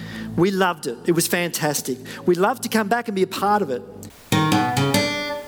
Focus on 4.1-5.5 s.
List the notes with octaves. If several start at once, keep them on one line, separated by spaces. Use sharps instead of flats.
D#3
B2
C#3
D4